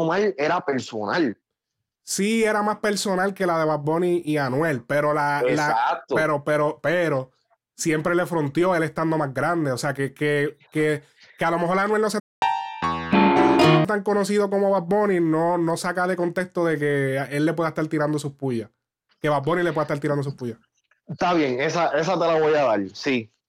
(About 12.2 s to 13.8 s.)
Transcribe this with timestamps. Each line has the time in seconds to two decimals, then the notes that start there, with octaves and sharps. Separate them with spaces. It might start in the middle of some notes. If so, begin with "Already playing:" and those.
12.42 G5 A5 A#5
12.82 E2 C#6
13.12 C#3 G3 A3 F4 A4
13.36 C2 G3 E4 F#5
13.59 D#3 A#3 D#4 F4 F#4 F5 D#6